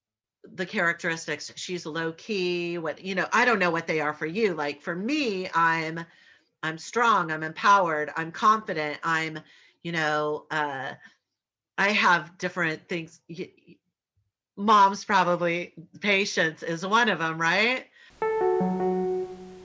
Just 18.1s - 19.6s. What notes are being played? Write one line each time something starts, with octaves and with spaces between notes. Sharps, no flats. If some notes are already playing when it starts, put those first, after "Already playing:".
A4
F#4
F#3
F#4